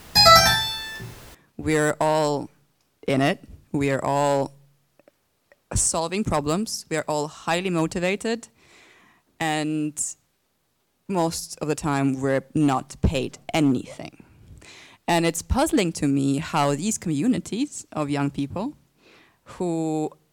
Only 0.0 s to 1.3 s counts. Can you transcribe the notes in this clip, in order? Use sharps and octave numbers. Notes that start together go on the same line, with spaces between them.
G#5
E5
G5
A5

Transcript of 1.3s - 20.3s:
we're all in it. We are all solving problems. We are all highly motivated. And most of the time, we're not paid anything. And it's puzzling to me how these communities of young people who